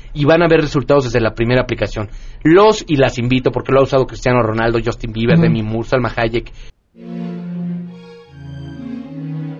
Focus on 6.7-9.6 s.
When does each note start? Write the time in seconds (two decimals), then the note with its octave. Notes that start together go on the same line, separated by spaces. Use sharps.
6.92 F3 A#3 F4 A4 B4 C#5
7.26 B2 F3
7.82 A#4 G#5 A#5 C#6 G#6
8.24 E2 C#3 G6
8.69 A#3 C4 C#4 G#4 C5 C#5
9.02 D#3 B3 C#4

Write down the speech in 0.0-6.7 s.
y van a ver resultados desde la primera aplicación. Los y las invito porque lo ha usado Cristiano Ronaldo, Justin Bieber. Demi Moore, Salma Hayek,